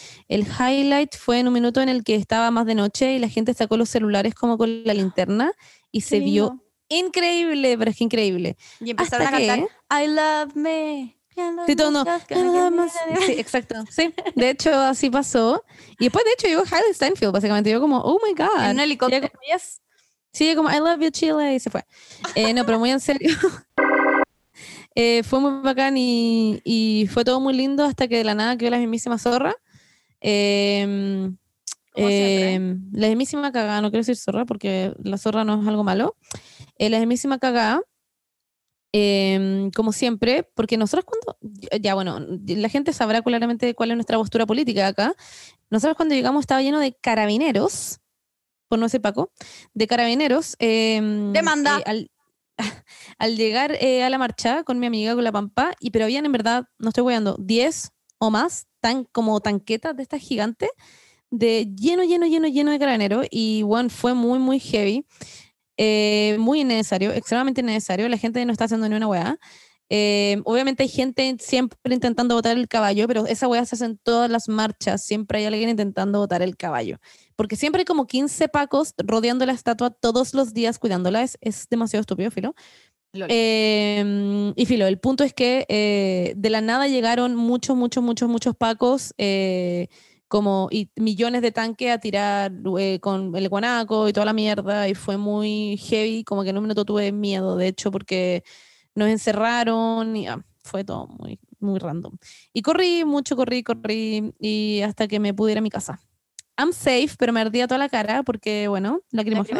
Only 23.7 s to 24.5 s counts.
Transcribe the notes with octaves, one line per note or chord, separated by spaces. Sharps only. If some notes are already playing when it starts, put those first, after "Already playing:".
C#4 D#4 G4 B4 C5